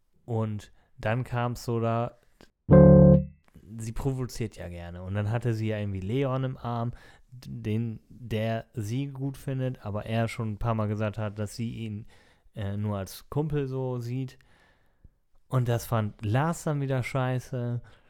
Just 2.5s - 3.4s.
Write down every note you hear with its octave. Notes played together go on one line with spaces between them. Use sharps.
G1 D#2 D3 F#3 C5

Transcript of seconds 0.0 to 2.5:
und dann kam es so da,